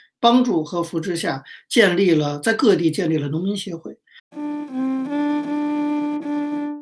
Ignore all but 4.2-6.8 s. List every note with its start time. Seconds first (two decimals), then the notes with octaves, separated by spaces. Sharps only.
4.35 D4
4.72 C4
5.10 D4
5.48 D4
6.24 D4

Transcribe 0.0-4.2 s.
帮助和扶持下，建立了在各地建立了农民协会。